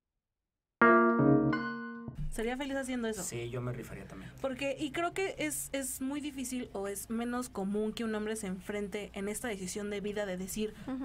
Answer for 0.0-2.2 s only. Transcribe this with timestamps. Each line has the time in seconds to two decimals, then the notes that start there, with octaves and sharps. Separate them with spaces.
0.82 A#3 F4 E5
1.19 C2 C#3 D#4
1.53 C6 F#6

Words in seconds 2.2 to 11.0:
Sería feliz haciendo eso. Sí, yo me rifaría también. Porque, y creo que es, es muy difícil o es menos común que un hombre se enfrente en esta decisión de vida de decir